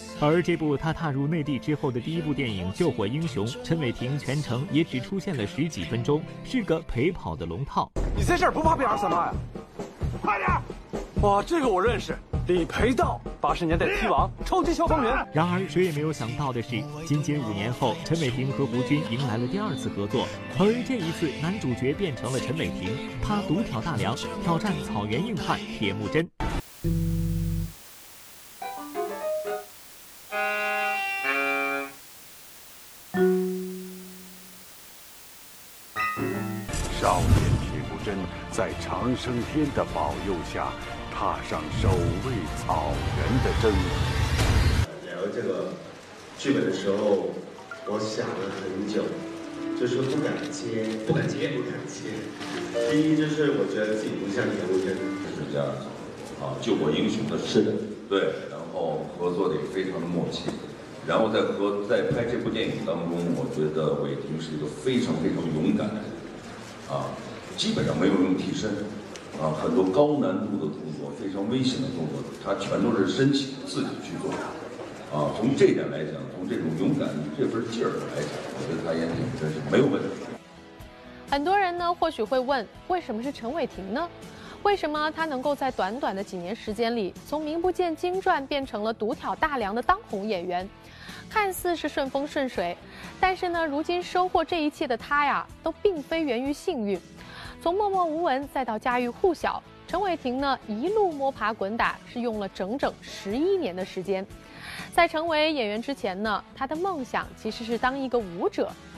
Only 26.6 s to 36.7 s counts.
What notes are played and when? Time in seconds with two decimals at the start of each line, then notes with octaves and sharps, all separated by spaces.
26.84 G1 E3
28.62 B4 G5
28.77 D4 B5
28.95 F4 F#4 G#4
29.07 E4 A4 D5
29.21 D#5
29.45 G#4 D#5 F5 F#5
30.32 G#3 G4 G5
31.24 C#3
33.14 F#3 F#4
35.96 D#6 A#6 B6 D#7 E7
36.16 A2 C#3 F#3
36.31 A2 G3